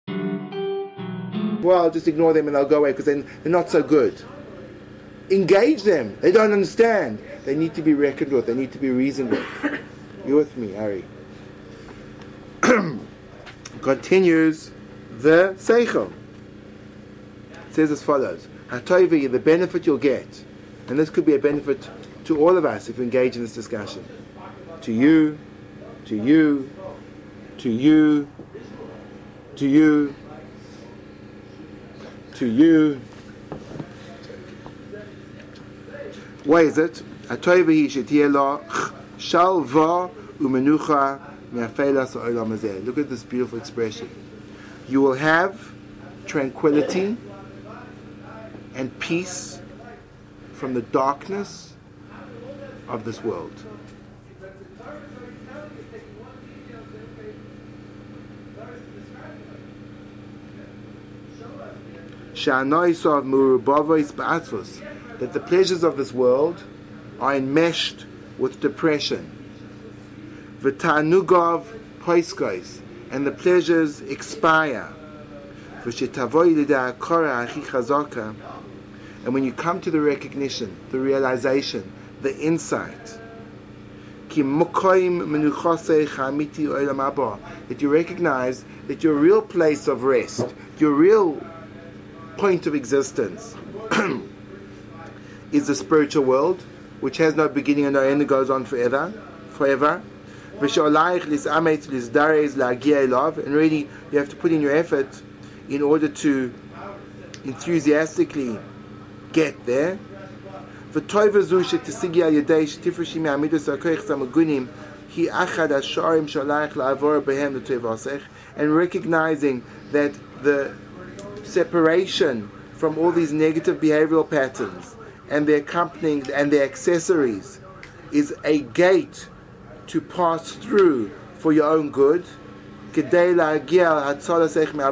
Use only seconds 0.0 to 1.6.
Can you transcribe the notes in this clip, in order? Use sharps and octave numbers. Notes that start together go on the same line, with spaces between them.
D3 E3 F#3 G3
G4
B1 E3 F#3
F3 G#3 A3 F4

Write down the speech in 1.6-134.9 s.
well, I'll just ignore them and they'll go away because then they're not so good engage them. They don't understand. They need to be reckoned with. They need to be reasoned with. You with me, Ari? Continues the Seichel. It says as follows Hatoivi, the benefit you'll get, and this could be a benefit to all of us if we engage in this discussion. To you, to you, to you, to you, to you. What is it? Hatoivi shetiye lo shalva umenucha me'afelas ha'olam hazeh. Look at this beautiful expression. You will have tranquility and peace from the darkness of this world. Murubavois ba'atzvus. That the pleasures of this world are enmeshed with depression. V'tanugov poiskois. And the pleasures expire. And when you come to the recognition, the realization, the insight, that you recognize that your real place of rest, your real point of existence, is the spiritual world, which has no beginning and no end, and goes on forever, forever. And really you have to put in your effort in order to enthusiastically get there. And recognizing that the separation from all these negative behavioral patterns and their accompanying and their accessories is a gate to pass through for your own good. Essentially